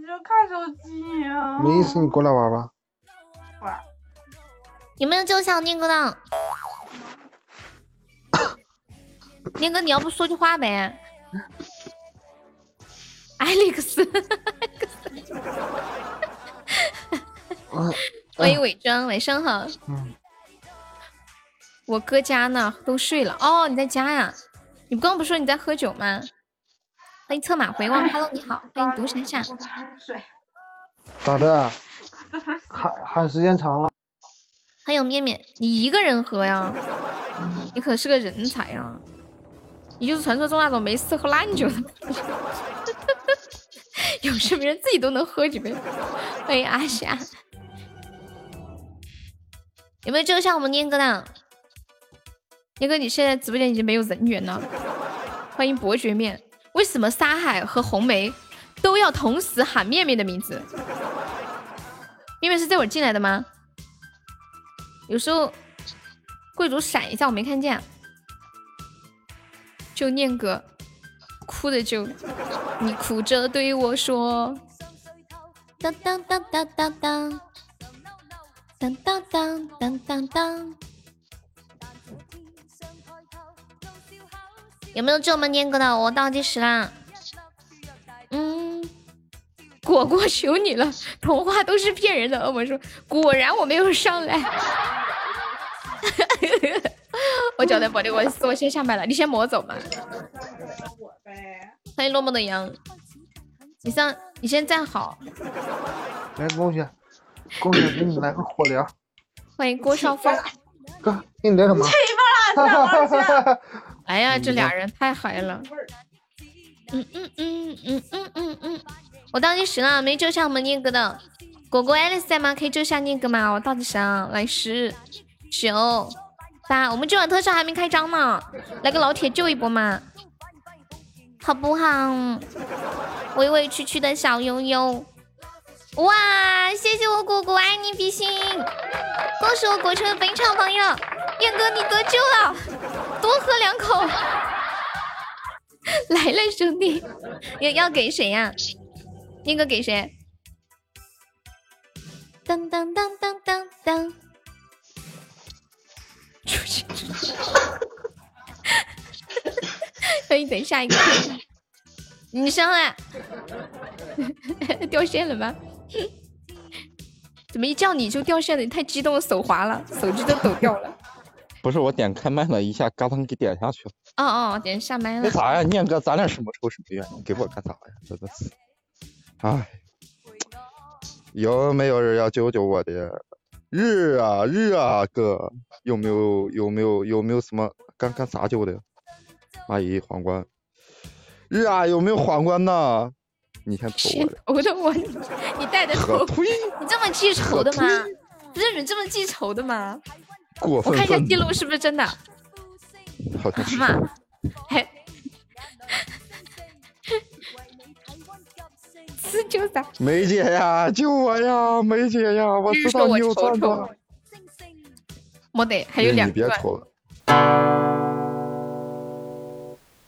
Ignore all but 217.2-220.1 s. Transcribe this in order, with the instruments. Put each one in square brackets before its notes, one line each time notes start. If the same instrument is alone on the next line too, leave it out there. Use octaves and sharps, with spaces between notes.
[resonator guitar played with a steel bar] B2 D3 B3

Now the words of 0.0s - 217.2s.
你就看手机呀、没意思，你过来玩吧。玩有没有救小念哥的？念哥，你要不说句话呗？艾利克斯，欢迎伪装，晚上好。嗯我哥家呢，都睡了。哦，你在家呀？你刚刚不是说你在喝酒吗？欢迎策马回望，Hello，你好， 欢迎独山下。咋的？喊喊时间长了。还有面面，你一个人喝呀？你可是个人才啊！你就是传说中那种没事喝烂酒的，有什么人自己都能喝几杯？欢迎阿霞，有没有救一下我们念哥的？念哥，你现在直播间已经没有人员了。欢迎伯爵面，为什么沙海和红梅都要同时喊面面的名字？面面是这会儿进来的吗？有时候贵族闪一下，我没看见。就念哥，哭的就，你哭着对我说，当当当当当当，当当当当当当。有没有救我们念哥的？我倒计时啦。嗯，果果求你了，童话都是骗人的。恶魔说，果然我没有上来。我交代不的，我我先下麦了，你先磨走嘛。欢迎落寞的羊，你上，你先站好。来，恭喜，恭喜，给你来个火疗。欢迎郭少峰。哥，给你来什么？哎呀，这俩人太嗨了。嗯嗯嗯嗯嗯嗯嗯，我倒计时了，没救下我们念哥的。果果爱丽丝在吗？可以救下念哥吗？我倒计时啊，来十、九、八，我们今晚特效还没开张呢，来个老铁救一波嘛，好不好？委委屈屈的小悠悠，哇，谢谢我果果，爱你比心，恭喜我果成本场朋友，燕哥你得救了，多喝两口。来了，兄弟，要要给谁呀、燕哥给谁？当当当当当当，出去！可以等下一个。你上来，掉线了吗？怎么一叫你就掉线了？你太激动了，手滑了，手机都抖掉了。不是我点开麦了一下，嘎噔给点下去了。哦哦，点下麦了。那啥呀，念哥，咱俩什么仇什么怨？你给我干啥呀？真的是，哎，有没有人要救救我的？日啊日啊哥，有没有有没有有没有什么干干啥救的？蚂蚁皇冠。日啊，有没有皇冠呢？你先投我的。头的我，你带的 头，你这么记仇的吗？不是你这么记仇的吗？过分我看一下记录是不是真的？好像是。妈，还四九三，梅姐呀，救我呀，梅姐呀！我知道你有钻钻。没得，还有你两个，别抽了，